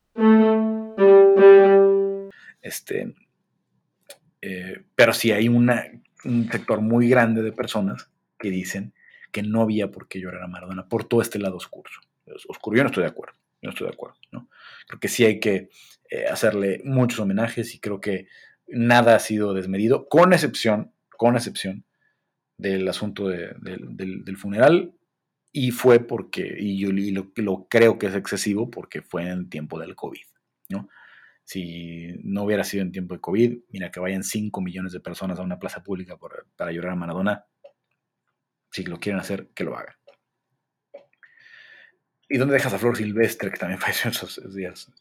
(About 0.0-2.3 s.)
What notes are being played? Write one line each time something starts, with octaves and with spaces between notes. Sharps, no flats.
A3
G3
G3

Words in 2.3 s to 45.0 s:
Este, eh, pero sí hay un sector muy grande de personas que dicen que no había por qué llorar a Maradona por todo este lado oscuro. Oscuro, yo no estoy de acuerdo, yo no estoy de acuerdo, ¿no? Creo que sí hay que eh, hacerle muchos homenajes y creo que nada ha sido desmedido, con excepción, con excepción del asunto del, funeral, y fue porque, y yo lo, lo, creo que es excesivo porque fue en tiempo del COVID, ¿no? Si no hubiera sido en tiempo de COVID, mira que vayan 5 millones de personas a una plaza pública para llorar a Maradona, si lo quieren hacer, que lo hagan. ¿Y dónde dejas a Flor Silvestre, que también falleció en esos días?